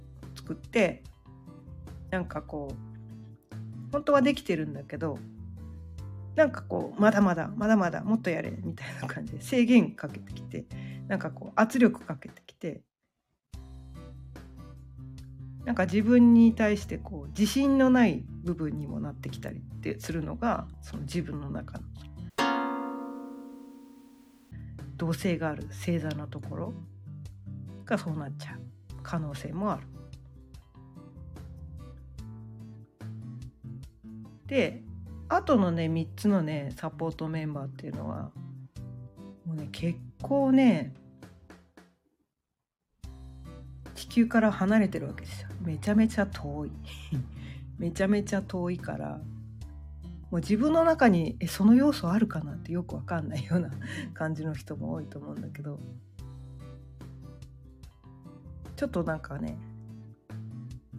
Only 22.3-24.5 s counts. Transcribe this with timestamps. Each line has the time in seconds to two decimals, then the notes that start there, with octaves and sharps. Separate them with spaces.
22.38 A#3 B3 C#4 F4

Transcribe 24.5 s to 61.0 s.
同性がある星座のところがそうなっちゃう可能性もある。で あとのね3つのねサポートメンバーっていうのは もうね結構ね地球から離れてるわけですよ。めちゃめちゃ遠い。めちゃめちゃ遠いからもう自分の中にえその要素あるかなってよくわかんないような感じの人も多いと思うんだけどちょっとなんかね